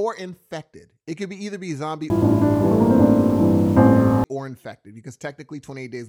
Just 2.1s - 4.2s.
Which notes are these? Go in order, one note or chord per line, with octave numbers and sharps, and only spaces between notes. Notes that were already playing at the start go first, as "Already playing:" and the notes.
Already playing: A1 G2 E3 E4 F4
A1 D4
E4
D4
G2 E3
A3
A#3
C4
A1 D4
G2 E3
A1 C4